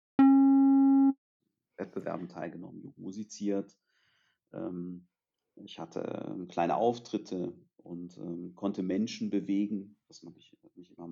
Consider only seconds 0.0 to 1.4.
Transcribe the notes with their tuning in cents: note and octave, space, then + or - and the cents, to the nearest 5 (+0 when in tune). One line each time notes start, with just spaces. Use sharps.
C#4 -30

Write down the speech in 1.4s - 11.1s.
Wettbewerben teilgenommen, musiziert. Ähm, ich hatte ähm, kleine Auftritte und ähm, konnte Menschen bewegen, was mich, mich immer am